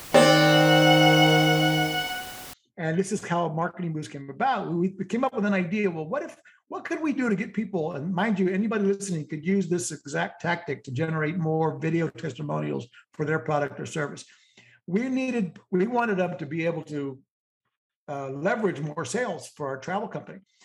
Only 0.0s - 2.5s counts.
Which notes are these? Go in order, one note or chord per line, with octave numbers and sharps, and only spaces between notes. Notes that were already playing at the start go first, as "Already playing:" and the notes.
D#3 C4 D5 F#5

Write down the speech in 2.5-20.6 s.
and this is how marketing boost came about. We came up with an idea. Well, what if what could we do to get people? And mind you, anybody listening could use this exact tactic to generate more video testimonials for their product or service. We needed, we wanted them to be able to uh, leverage more sales for our travel company.